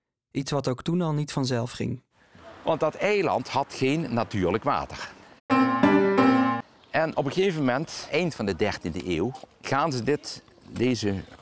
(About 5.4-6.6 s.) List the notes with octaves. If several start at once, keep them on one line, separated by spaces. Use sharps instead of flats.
A#2 C4
G3 D4
A#2 C4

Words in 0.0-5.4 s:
Iets wat ook toen al niet vanzelf ging. Want dat eiland had geen natuurlijk water.